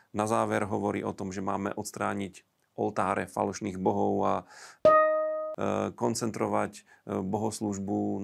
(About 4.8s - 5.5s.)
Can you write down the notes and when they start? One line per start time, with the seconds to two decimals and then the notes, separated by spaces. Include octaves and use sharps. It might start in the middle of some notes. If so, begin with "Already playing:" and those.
4.85 D#5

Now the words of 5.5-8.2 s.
koncentrovať e, bohoslužbu